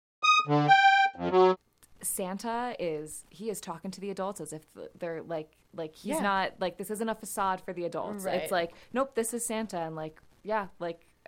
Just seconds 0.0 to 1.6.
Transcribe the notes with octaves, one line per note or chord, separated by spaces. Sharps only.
D#6
D3
G5
F2
F#3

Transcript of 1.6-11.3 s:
Santa is he is talking to the adults as if they're like like he's Yeah. not like this isn't a facade for the adults. Right. It's like nope, this is Santa, and like yeah, like